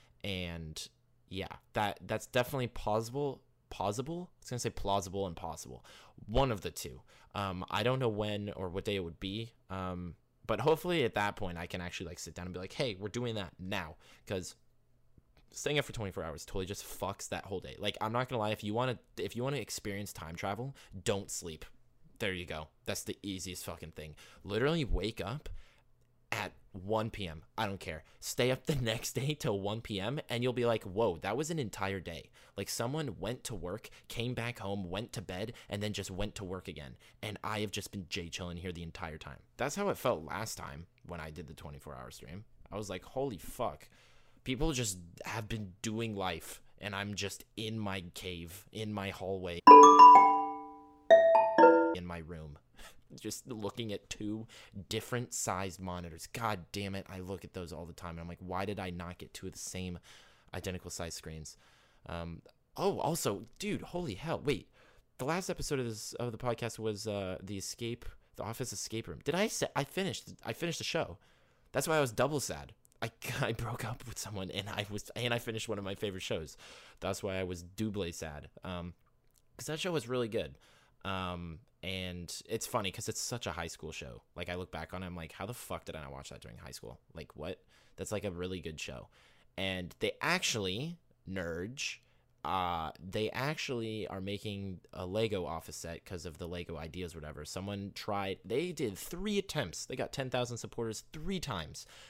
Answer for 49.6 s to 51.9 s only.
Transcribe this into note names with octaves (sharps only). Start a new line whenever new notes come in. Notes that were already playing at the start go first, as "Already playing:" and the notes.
D4 A4 B5
D6
B5
G5
E5
A5
E4 B4 D5